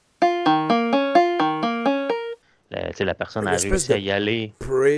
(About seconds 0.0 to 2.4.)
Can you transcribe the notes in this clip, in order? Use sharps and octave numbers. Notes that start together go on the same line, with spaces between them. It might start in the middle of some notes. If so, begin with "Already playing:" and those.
F4
D#3
A#3
C#4
F4
D#3
A#3
C#4
A#4